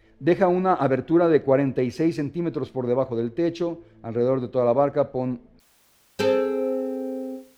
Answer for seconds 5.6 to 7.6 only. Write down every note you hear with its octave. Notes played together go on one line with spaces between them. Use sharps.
C4 G#4 A4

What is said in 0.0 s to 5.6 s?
Deja una abertura de 46 centímetros por debajo del techo, alrededor de toda la barca pon